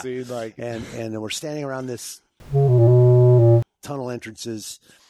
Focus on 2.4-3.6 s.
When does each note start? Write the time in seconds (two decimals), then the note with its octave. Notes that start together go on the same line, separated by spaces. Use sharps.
2.51 C#3
2.68 B2
2.79 A#2
2.88 B2
3.39 A#2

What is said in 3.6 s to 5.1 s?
tunnel entrances